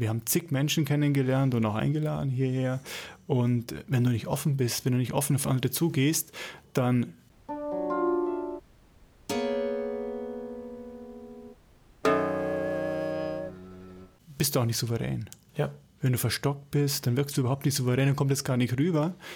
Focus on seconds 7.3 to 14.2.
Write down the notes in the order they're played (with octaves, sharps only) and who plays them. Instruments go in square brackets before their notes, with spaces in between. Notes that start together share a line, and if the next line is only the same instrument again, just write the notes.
[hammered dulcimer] D4
F#3
F4
E5
[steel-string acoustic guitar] A#3 B3 G#4 C#5
[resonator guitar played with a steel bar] F#2 [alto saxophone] D#3 [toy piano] A4 [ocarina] C#5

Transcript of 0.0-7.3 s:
Wir haben zig Menschen kennengelernt und auch eingeladen hierher. Und wenn du nicht offen bist, wenn du nicht offen auf andere zugehst, dann